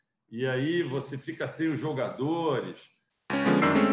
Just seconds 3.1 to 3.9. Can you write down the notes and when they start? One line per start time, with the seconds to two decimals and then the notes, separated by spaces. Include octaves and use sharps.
3.30 C#2 C#4
3.44 D3 F3 G#3 B3 C#4
3.62 F#2 D#3 D4 E6 C7
3.75 G#3 A3 C4 C#4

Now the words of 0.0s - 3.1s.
e aí você fica sem os jogadores,